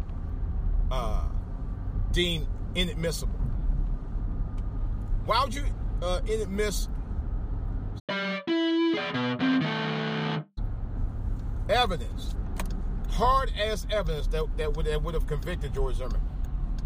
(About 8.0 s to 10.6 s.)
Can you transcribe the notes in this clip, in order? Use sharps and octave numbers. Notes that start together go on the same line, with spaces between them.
D5 B5
E4
G#4 D5
B2
E2 C4
D#3 A3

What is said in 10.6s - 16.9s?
evidence, hard ass evidence that that would that would have convicted George Zimmerman?